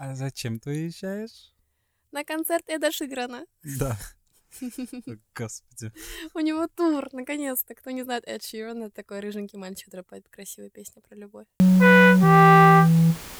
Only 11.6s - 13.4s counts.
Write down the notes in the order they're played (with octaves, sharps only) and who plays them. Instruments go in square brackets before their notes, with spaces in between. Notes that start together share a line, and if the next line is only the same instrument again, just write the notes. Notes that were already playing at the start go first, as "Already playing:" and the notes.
Already playing: [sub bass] F#3
[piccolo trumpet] B4
[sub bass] E3 [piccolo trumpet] G4